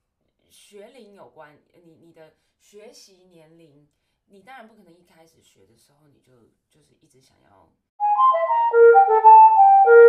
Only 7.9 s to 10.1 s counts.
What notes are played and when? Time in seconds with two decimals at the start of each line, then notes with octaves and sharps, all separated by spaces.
8.01 G#5
8.17 C6
8.33 E5
8.48 A#5
8.72 A#4
8.94 G5
9.08 A4
9.24 A5
9.56 G5
9.86 A#4